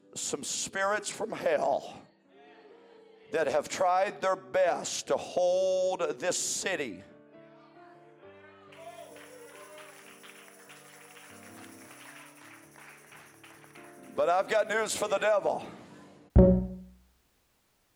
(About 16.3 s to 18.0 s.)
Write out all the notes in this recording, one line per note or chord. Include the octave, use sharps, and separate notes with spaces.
B1 F#3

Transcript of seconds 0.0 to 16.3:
some spirits from hell that have tried their best to hold this city. But I've got news for the devil.